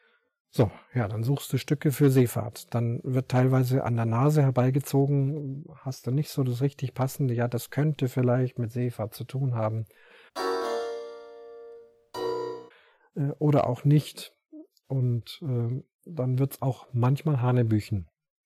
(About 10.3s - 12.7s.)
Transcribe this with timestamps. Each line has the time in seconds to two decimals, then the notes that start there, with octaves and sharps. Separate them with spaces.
10.36 C#4 E4 F#4 G4 A4 A#4
10.62 A#3 D4 F5
12.14 B1 A#4 B5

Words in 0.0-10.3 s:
So, ja, dann suchst du Stücke für Seefahrt. Dann wird teilweise an der Nase herbeigezogen, hast du nicht so das richtig passende, ja, das könnte vielleicht mit Seefahrt zu tun haben